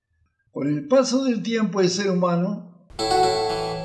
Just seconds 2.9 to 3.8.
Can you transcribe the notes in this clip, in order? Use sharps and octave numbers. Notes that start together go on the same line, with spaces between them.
A2 E4
F#4
A2 E4
E3